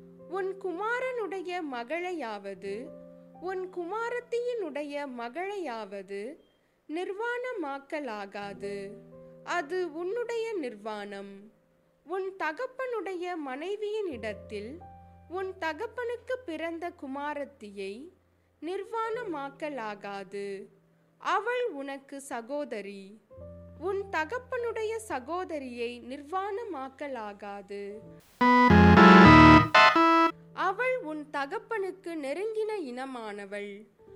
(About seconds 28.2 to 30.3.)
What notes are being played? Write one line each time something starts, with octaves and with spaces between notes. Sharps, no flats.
B3
F2 G#3
F#3 G#3 E4 F4 A4
D#2 A#2 D#4 E5 B5
D#5 E5 F#5 A5 C6
E4